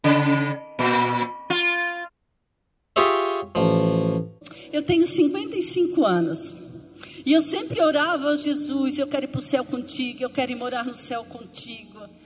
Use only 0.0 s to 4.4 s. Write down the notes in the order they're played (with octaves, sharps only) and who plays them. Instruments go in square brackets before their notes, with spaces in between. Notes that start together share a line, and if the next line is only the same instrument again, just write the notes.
[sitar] C#3
A#2
F4
[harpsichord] F4 G4 G#4 C#5 E5
A1 F3